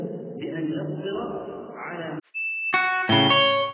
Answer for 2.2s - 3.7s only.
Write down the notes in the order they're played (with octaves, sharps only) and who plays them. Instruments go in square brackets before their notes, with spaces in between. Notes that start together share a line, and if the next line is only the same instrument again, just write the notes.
[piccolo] E7
[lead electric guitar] F#4 [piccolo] F#6
[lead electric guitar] A2 C#3 [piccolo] G7
[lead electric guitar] C#5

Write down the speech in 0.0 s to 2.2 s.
بأن يصبر على